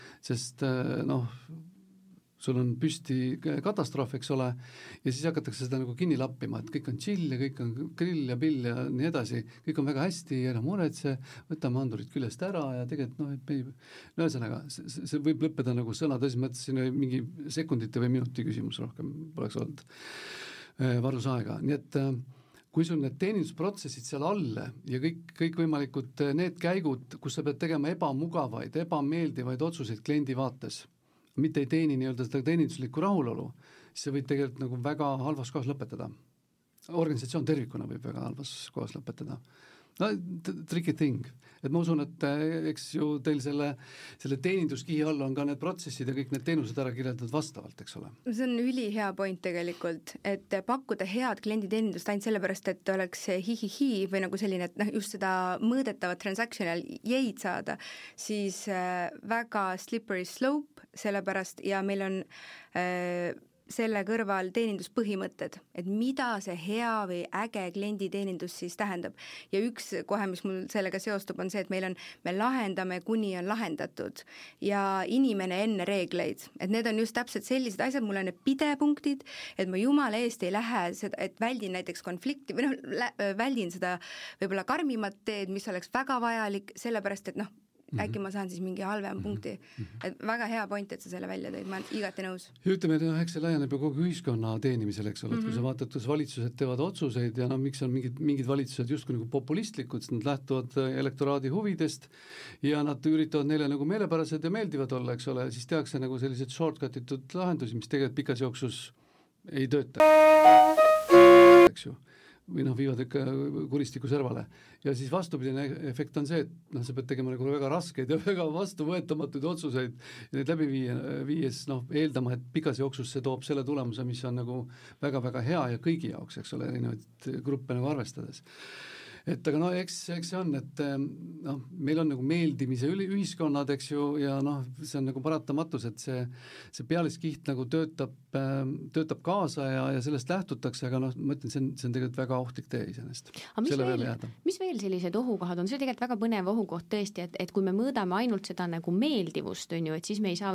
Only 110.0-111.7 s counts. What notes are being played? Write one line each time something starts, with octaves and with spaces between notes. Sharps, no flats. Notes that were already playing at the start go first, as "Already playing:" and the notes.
Already playing: D#4
F#5
D#5
F4 C#5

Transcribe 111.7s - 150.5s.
eks ju või noh, viivad ikka kuristiku servale. ja siis vastupidine efekt on see, et noh, sa pead tegema nagu väga raskeid ja väga vastuvõetamatuid otsuseid ja neid läbi viia, viies noh, eeldama, et pikas jooksus see toob selle tulemuse, mis on nagu väga-väga hea ja kõigi jaoks, eks ole, erinevaid gruppe nagu arvestades et aga no eks, eks see on, et ehm, noh, meil on nagu meeldimise ühiskonnad, eks ju, ja noh, see on nagu paratamatus, et see, see pealiskiht nagu töötab, ehm, töötab kaasa ja, ja sellest lähtutakse, aga noh, ma ütlen, see on, see on tegelikult väga ohtlik tee iseenesest. mis veel, mis veel sellised ohukohad on, see on tegelikult väga põnev ohukoht tõesti, et, et kui me mõõdame ainult seda nagu meeldivust, on ju, et siis me ei saa